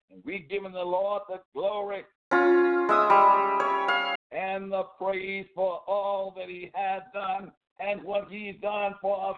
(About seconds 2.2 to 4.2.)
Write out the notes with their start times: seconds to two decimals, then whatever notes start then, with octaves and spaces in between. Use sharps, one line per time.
2.31 C#4 F4
2.89 G#3 E5 D#6
3.10 G3
3.60 C#5
3.88 F5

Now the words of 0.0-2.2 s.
And we giving the Lord the glory